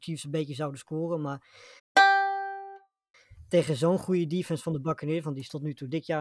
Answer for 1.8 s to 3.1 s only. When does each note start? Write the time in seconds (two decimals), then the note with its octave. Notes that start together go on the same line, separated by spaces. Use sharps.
1.97 G4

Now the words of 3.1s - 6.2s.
tegen zo'n goede defense van de Buccaneers, want die is tot nu toe dit jaar